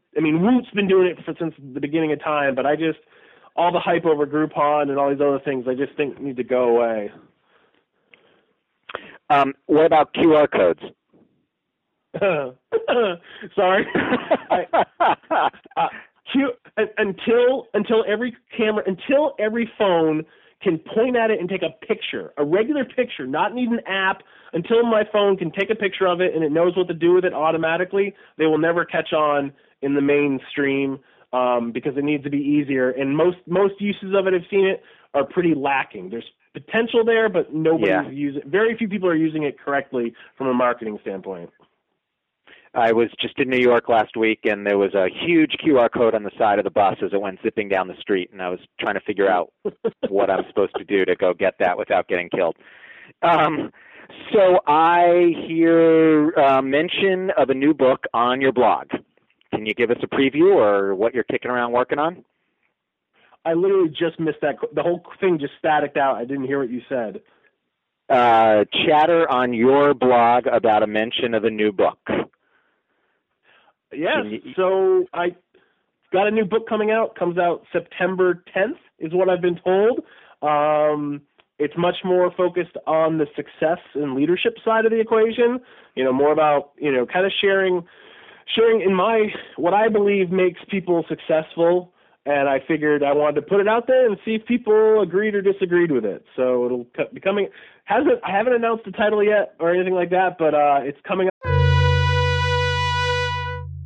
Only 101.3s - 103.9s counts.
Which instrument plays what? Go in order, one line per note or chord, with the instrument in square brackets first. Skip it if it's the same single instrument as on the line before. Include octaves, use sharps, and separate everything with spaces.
[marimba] F2 C#3 A#4 [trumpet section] B4